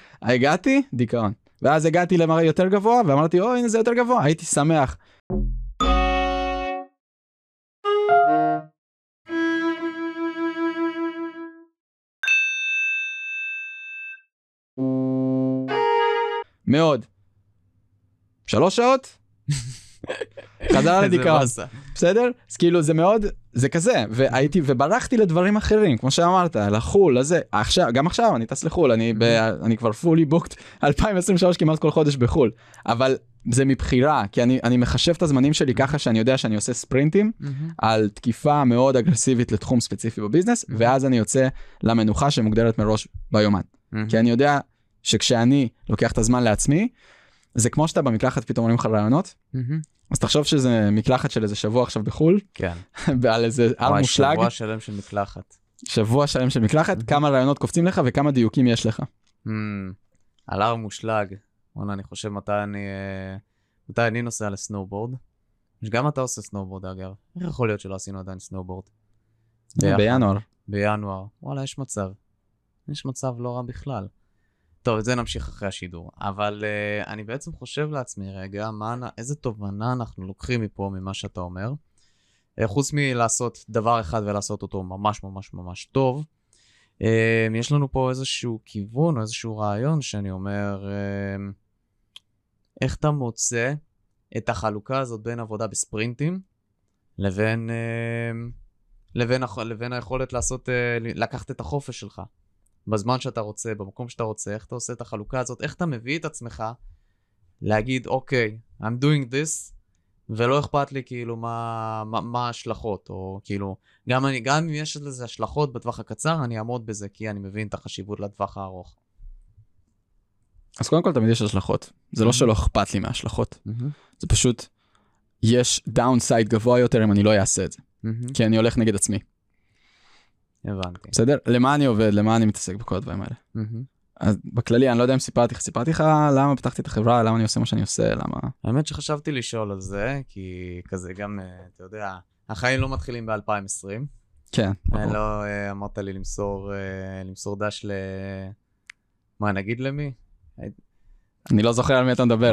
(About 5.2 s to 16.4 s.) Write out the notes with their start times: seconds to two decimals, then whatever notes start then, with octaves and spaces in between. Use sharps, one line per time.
5.30 E1
5.80 G#1 C#4 F#4 D#6
7.85 G#4
8.09 F5
8.26 D#3
9.29 E4
9.84 E4
12.23 G6 E7
14.78 C3
15.68 G#4 A#4